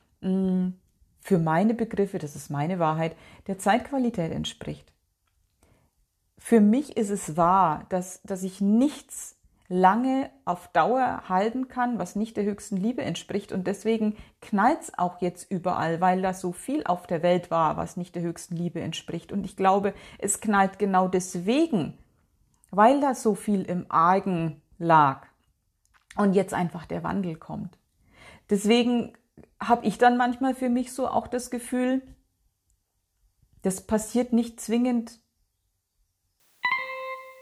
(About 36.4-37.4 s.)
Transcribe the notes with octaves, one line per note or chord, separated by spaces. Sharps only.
B5
C6
C5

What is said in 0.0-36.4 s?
mh, mm, für meine Begriffe, das ist meine Wahrheit, der Zeitqualität entspricht. Für mich ist es wahr, dass, dass ich nichts lange auf Dauer halten kann, was nicht der höchsten Liebe entspricht. Und deswegen knallt's auch jetzt überall, weil da so viel auf der Welt war, was nicht der höchsten Liebe entspricht. Und ich glaube, es knallt genau deswegen, weil da so viel im Argen lag und jetzt einfach der Wandel kommt. Deswegen habe ich dann manchmal für mich so auch das Gefühl, das passiert nicht zwingend